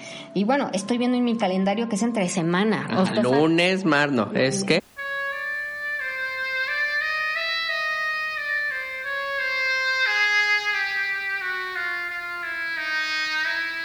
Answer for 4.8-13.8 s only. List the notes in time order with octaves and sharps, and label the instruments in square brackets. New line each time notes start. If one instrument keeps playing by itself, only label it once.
[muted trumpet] C#5
D5
C5
D5
D#5
E5
D#5
D5
C5
C#5
C5
G#4
G4
F#4
F4
F4
E4
D#4
E4